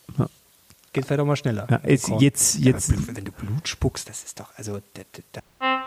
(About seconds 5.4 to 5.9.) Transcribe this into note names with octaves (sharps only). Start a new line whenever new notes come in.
C4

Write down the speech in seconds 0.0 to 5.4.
Ja. Geht vielleicht auch mal schneller. Ja, jetzt, jetzt, jetzt, aber wenn du Blut spuckst, das ist doch, also da, da